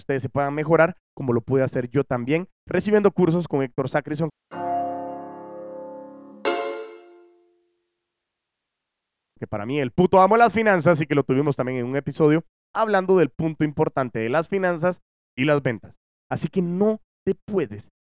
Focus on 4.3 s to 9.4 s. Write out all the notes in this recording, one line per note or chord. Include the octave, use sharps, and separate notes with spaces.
G#2 C#3 F3 F5
F4 A4 C#5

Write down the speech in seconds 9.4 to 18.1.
que para mí el puto amo las finanzas y que lo tuvimos también en un episodio, hablando del punto importante de las finanzas y las ventas. Así que no te puedes